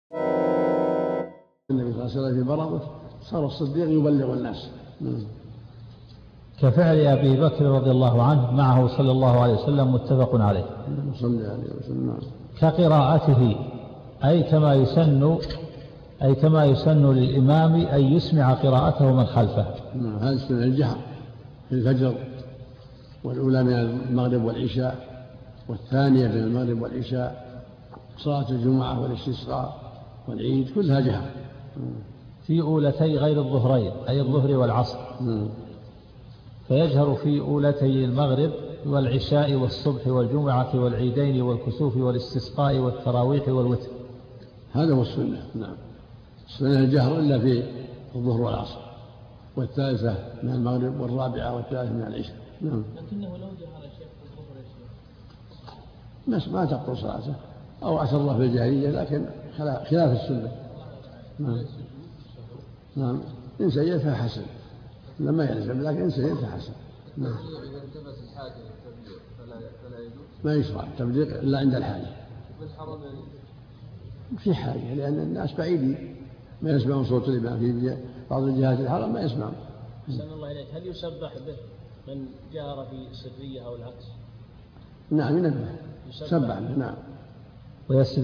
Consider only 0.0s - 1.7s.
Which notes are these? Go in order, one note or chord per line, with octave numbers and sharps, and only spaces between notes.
F2 D#3 F#3 D#4 B4 E5